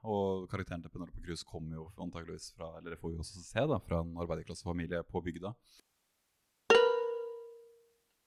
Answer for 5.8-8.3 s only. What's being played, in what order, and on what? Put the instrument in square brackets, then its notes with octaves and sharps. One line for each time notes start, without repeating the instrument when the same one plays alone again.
[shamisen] A#4 B4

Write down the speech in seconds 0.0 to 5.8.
Og karakteren til Penelope Cruz kommer jo antageligvis fra eller det får vi også se da, fra en arbeiderklassefamilie på bygda.